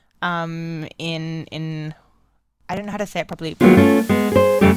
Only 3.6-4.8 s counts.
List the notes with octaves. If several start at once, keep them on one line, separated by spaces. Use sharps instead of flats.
D#3 F#3 G#3 A#3 B3 F4
A3 C#4 F4
G#3 B3
G#4 C5
F2 C#3 G3 A3 G4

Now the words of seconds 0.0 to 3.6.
um, in in I don't know how to say it properly.